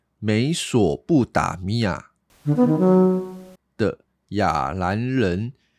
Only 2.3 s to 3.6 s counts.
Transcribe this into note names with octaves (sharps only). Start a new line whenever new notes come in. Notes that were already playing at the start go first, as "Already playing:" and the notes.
D3
B3
D#3
F#3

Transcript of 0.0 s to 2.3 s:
美索不达米亚